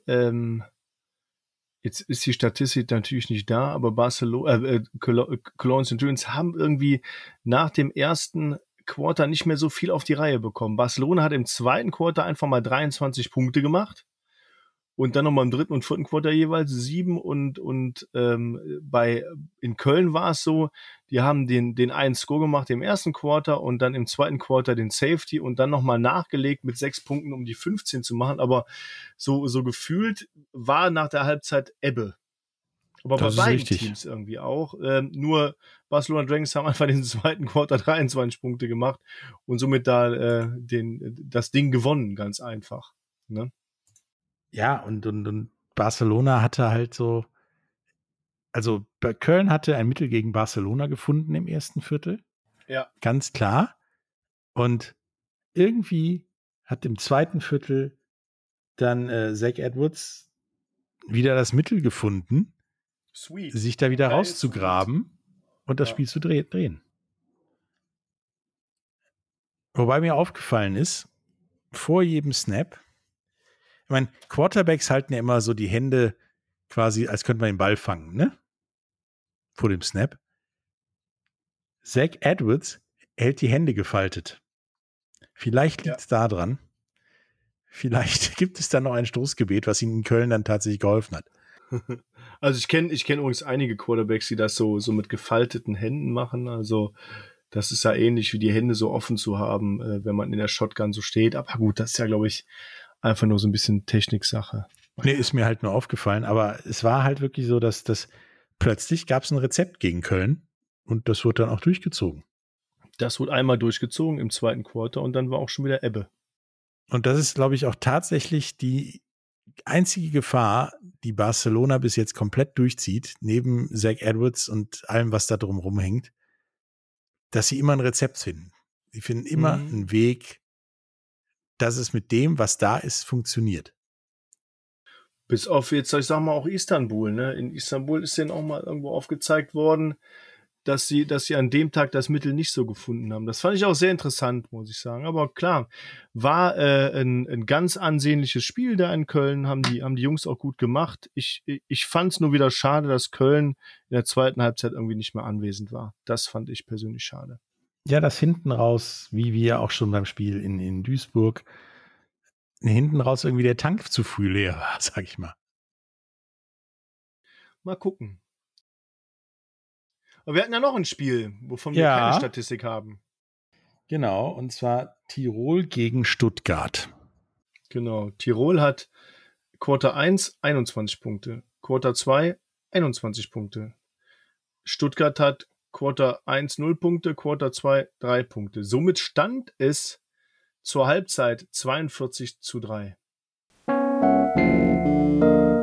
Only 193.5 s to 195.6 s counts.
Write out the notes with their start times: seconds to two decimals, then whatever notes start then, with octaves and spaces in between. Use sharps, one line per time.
193.68 B3 C#4 C#5
194.01 C#2 A#4 E5 F#5
194.35 F#1 D2 F3 C7
194.85 D3
195.21 A#3 A#4 D#5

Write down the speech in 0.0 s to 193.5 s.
ähm, jetzt ist die Statistik natürlich nicht da, aber Barcelona, äh, äh Cologne Centurions haben irgendwie nach dem ersten Quarter nicht mehr so viel auf die Reihe bekommen. Barcelona hat im zweiten Quarter einfach mal 23 Punkte gemacht und dann nochmal im dritten und vierten Quarter jeweils sieben und und ähm, bei in Köln war es so, die haben den den einen Score gemacht im ersten Quarter und dann im zweiten Quarter den Safety und dann nochmal nachgelegt mit sechs Punkten, um die 15 zu machen. Aber so so gefühlt war nach der Halbzeit Ebbe. Aber das bei beiden richtig. Teams irgendwie auch. Ähm, nur Barcelona Dragons haben einfach den zweiten Quarter 23 Punkte gemacht und somit da äh, den, das Ding gewonnen, ganz einfach. Ne? Ja, und, und, und Barcelona hatte halt so, also Köln hatte ein Mittel gegen Barcelona gefunden im ersten Viertel. Ja. Ganz klar. Und irgendwie hat im zweiten Viertel dann äh, Zach Edwards wieder das Mittel gefunden, Sweet. sich da wieder Geil, rauszugraben und das ja. Spiel zu drehen. Wobei mir aufgefallen ist, vor jedem Snap, ich meine, Quarterbacks halten ja immer so die Hände quasi, als könnte man den Ball fangen, ne? Vor dem Snap. Zach Edwards hält die Hände gefaltet. Vielleicht liegt es ja. daran. Vielleicht gibt es da noch ein Stoßgebet, was ihm in Köln dann tatsächlich geholfen hat. Also ich kenne ich kenne übrigens einige Quarterbacks, die das so so mit gefalteten Händen machen. Also das ist ja ähnlich wie die Hände so offen zu haben, äh, wenn man in der Shotgun so steht. Aber gut, das ist ja glaube ich einfach nur so ein bisschen Techniksache. Nee, ist mir halt nur aufgefallen. Aber es war halt wirklich so, dass das plötzlich gab es ein Rezept gegen Köln und das wurde dann auch durchgezogen. Das wurde einmal durchgezogen im zweiten Quarter und dann war auch schon wieder Ebbe. Und das ist, glaube ich, auch tatsächlich die einzige Gefahr, die Barcelona bis jetzt komplett durchzieht, neben Zach Edwards und allem, was da drum rumhängt, dass sie immer ein Rezept finden. Sie finden immer mhm. einen Weg, dass es mit dem, was da ist, funktioniert. Bis auf jetzt, ich sag mal, auch Istanbul, ne? In Istanbul ist denen auch mal irgendwo aufgezeigt worden, dass sie, dass sie an dem Tag das Mittel nicht so gefunden haben. Das fand ich auch sehr interessant, muss ich sagen. Aber klar, war äh, ein, ein ganz ansehnliches Spiel da in Köln, haben die, haben die Jungs auch gut gemacht. Ich, ich fand es nur wieder schade, dass Köln in der zweiten Halbzeit irgendwie nicht mehr anwesend war. Das fand ich persönlich schade. Ja, das hinten raus, wie wir auch schon beim Spiel in, in Duisburg, hinten raus irgendwie der Tank zu früh leer war, sag ich mal. Mal gucken. Aber wir hatten ja noch ein Spiel, wovon wir Ja. keine Statistik haben. Genau, und zwar Tirol gegen Stuttgart. Genau. Tirol hat Quarter 1 21 Punkte, Quarter 2 21 Punkte. Stuttgart hat Quarter 1 0 Punkte, Quarter 2 3 Punkte. Somit stand es zur Halbzeit 42 zu 3.